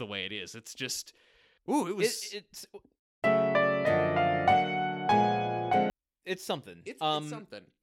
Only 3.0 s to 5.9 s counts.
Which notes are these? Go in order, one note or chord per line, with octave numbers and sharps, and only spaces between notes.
C#3 F#3 A3 E5
D5
F#2 D3 F3 A#3 D#5
F5
D3 F#3 A#3 D4 F#5
A#2 F3 G#3 B3 G#5
D3 F3 G#3 C4 F#5